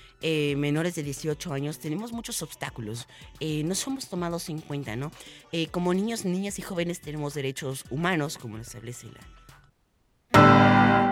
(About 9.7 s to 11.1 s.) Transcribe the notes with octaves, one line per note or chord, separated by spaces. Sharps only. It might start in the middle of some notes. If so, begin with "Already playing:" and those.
A1 D3 G3 B3 G4 E6